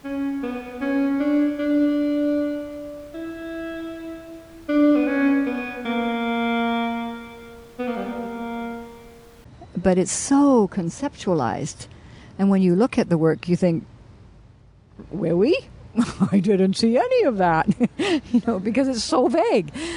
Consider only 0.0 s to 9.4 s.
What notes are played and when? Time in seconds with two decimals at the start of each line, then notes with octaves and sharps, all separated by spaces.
0.04 C#4
0.43 B3
0.81 C#4
1.20 D4
1.59 D4
3.14 E4
4.69 D4
4.96 B3
5.07 C#4
5.46 B3
5.85 A#3
7.79 B3
7.88 A#3
7.97 G3
8.06 A#3